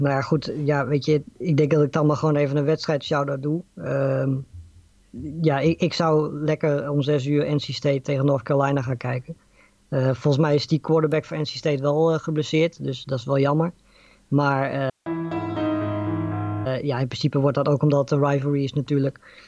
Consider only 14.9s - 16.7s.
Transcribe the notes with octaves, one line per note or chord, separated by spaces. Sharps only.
E3 E4
G#2 E4
G#2 D#4
G#2
E3
G#2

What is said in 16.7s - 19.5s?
ja, in principe wordt dat ook omdat het een rivalry is natuurlijk.